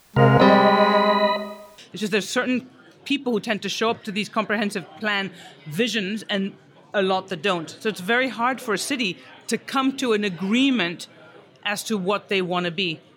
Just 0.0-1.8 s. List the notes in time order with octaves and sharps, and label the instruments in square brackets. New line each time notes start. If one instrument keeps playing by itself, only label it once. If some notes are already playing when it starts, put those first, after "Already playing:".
[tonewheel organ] C3 A#4 F5 [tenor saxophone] G#3
[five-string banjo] G3 C4 [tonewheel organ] D#5 B5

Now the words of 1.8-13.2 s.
It's just there's certain people who tend to show up to these comprehensive plan visions and a lot that don't. So it's very hard for a city to come to an agreement as to what they want to be.